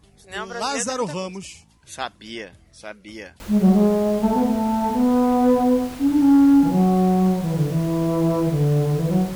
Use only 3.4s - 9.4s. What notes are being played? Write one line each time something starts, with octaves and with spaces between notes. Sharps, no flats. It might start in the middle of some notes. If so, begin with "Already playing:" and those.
G#3
F#3
G#3
A3
B3
A3
B3
C#4
D4
C#4
E3
F#3
E3
D3
E3
D3
D3
E3
F#3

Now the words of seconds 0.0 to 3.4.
Cinema brasileiro Lázaro tem muita Ramos Sabia, sabia.